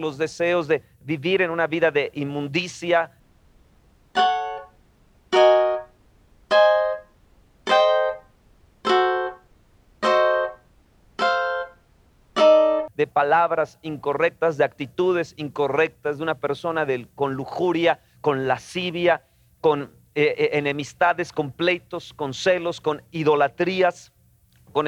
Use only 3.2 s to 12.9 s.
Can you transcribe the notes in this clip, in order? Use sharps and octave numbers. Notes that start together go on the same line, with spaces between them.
A4 C#5 F#5 A5
F#4 A#4 D#5 G#5
C5 D#5 G#5
A4 C5 D#5 G5
F#4 A4 C5
F#4 A4 C5 D#5
A4 C5 F5
D#4 F#4 A4 D5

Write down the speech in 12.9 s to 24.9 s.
de palabras incorrectas, de actitudes incorrectas, de una persona con lujuria, con lascivia, con eh, eh, enemistades, con pleitos, con celos, con idolatrías, con